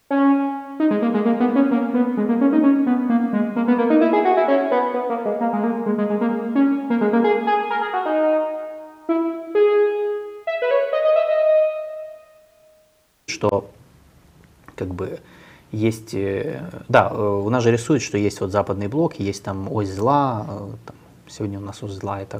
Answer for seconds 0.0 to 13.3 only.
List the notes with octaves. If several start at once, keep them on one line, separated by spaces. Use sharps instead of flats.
C#4
D#4
G#3
A#3
G#3
A#3
B3
C#4
A#3
B3
G#3
A#3
C#4
D#4
C#4
B3
A#3
G#3
A#3
B3
A#3
D#4
E4
G#4
F#4
E4
C#4
B3
B3
A#3
G#3
A#3
G#3
A#3
G#3
G#3
G#3
A#3
C#4
A#3
G#3
A#3
G#4
G#4
A#4
G#4
F#4
D#4
E4
G#4
E5
B4
C#5
D#5
D#5
E5
D#5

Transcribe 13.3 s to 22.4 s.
что как бы есть, э, да, э, у нас же рисуют, что есть вот западный блок, есть там ось зла, э, там, сегодня у нас ось зла это